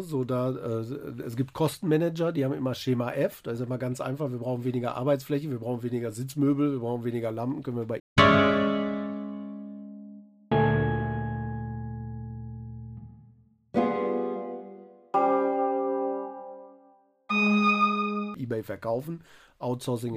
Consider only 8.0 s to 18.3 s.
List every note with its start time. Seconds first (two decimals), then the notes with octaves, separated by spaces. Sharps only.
8.18 G#3 C#4 C#5 D5 E5
10.51 D2 A#2 A3 G#5 G#6
13.74 G3 B3 F4 G#4
15.14 G3 C#4 C5 G#5
17.30 G#3 D#6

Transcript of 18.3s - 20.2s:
Ebay verkaufen. Outsourcing